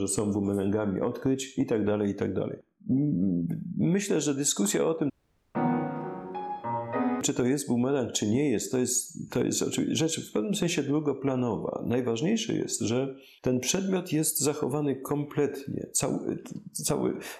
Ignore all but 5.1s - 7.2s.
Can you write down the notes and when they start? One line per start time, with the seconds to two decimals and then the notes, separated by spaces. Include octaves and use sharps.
5.55 D#3 F3 B3 C#4
6.04 F#3
6.35 G#5
6.64 A#2
6.93 B3 C4 G#4 B4 D#5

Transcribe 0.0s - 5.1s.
że są bumerangami odkryć i tak dalej, i tak dalej. Myślę, że dyskusja o tym,